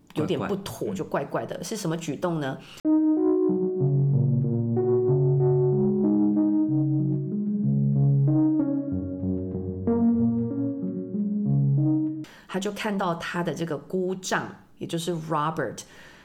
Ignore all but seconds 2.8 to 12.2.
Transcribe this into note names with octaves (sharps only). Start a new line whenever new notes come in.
D#4
F#4
F#3
C#3
A#2
A#2
F#4
C#3
F#4
G#3
D#4
D#4
C#3
F#3
G#3
C#3
C#3
D#4
C#4
F#2
F#2
F#2
A#3
A#2
C#4
F#3
G#3
C#3
D#4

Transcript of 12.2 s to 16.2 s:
他就看到他的这个姑丈，也就是 Robert，